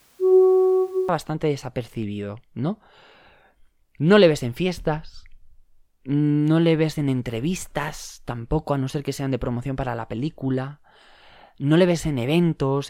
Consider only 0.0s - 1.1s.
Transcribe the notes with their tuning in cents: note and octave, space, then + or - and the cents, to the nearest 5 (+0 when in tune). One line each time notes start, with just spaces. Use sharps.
F#4 +15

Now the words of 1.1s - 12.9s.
bastante desapercibido, ¿no? No le ves en fiestas, no le ves en entrevistas tampoco, a no ser que sean de promoción para la película. No le ves en eventos.